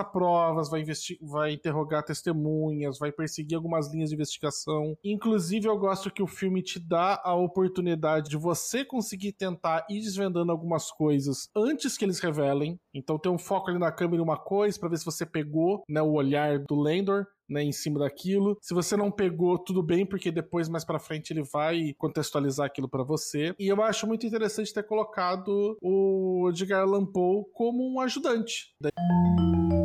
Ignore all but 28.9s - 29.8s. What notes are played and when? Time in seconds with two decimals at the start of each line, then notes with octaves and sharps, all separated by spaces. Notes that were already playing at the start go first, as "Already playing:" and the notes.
28.97 F3
29.10 F2
29.25 G#3
29.38 E4
29.54 E2
29.71 D5